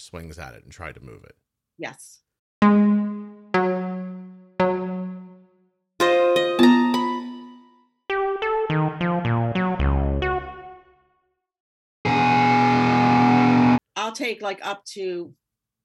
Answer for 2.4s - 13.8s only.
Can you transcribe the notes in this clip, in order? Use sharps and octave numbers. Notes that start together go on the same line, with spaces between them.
G#3
F#3
F#3
F4 C5 D#5
D#5
B3 F4 A5 A#5
B5
G4
A4
D#3
F3
A#2
F#3
C#2
F#4
B2 G#4